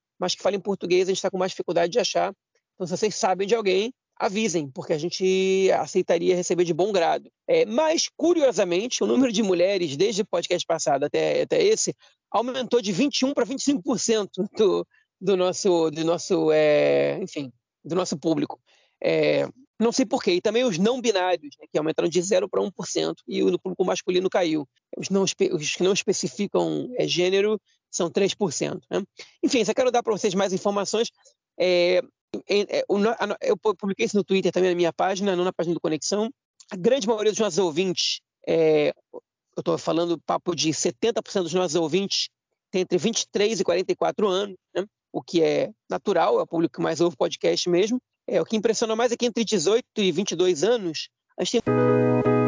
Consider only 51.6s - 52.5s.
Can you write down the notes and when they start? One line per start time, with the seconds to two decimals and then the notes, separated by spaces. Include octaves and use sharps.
51.67 B2 B3 D#4 G#4
51.78 B4
51.88 G#4
52.25 B2 B3 D#4 G#4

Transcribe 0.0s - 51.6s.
mas que falem português a gente está com mais dificuldade de achar. Então, se vocês sabem de alguém, avisem, porque a gente aceitaria receber de bom grado. É, mas, curiosamente, o número de mulheres, desde o podcast passado até, até esse, aumentou de 21% para 25% do, do nosso, do nosso é, enfim, do nosso público. É, não sei porquê. E também os não binários, né, que aumentaram de 0 para 1%, e o público masculino caiu. Os, não, os que não especificam é, gênero são 3%. Né? Enfim, só quero dar para vocês mais informações. É, é, eu publiquei isso no Twitter também na minha página, não na página do Conexão. A grande maioria dos nossos ouvintes, é, eu estou falando papo de 70% dos nossos ouvintes tem entre 23 e 44 anos, né? o que é natural, é o público que mais ouve podcast mesmo. É, o que impressiona mais é que entre 18 e 22 anos, a gente tem